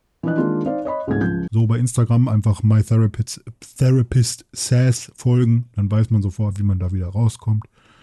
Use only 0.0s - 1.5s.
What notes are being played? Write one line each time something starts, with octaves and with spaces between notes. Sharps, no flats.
E3 F3 D4 D5 D#5 F#6
D#3 G#3 A#3 D4 F4
D#4 C5 D5 F5
C#5 D#5 B5
C#2 G#2 F#3 G#3 A3 G#6
C#2 F3 G6